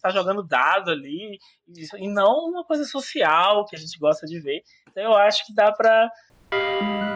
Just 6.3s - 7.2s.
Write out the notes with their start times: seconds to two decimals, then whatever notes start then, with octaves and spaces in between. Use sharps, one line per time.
6.52 G4 D#5 F5 B5
6.81 G#3
7.01 F#6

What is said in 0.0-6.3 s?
tá jogando dado ali, e, e não uma coisa social que a gente gosta de ver. Então eu acho que dá pra,